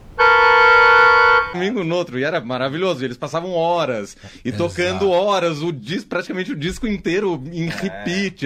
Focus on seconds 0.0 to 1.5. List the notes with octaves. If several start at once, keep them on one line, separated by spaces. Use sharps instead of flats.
A#4 B4 A5 C#6 F#6 G6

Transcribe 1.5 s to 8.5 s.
domingo no outro. E era maravilhoso. E eles passavam horas e tocando horas, o dis, praticamente o disco inteiro em repeat,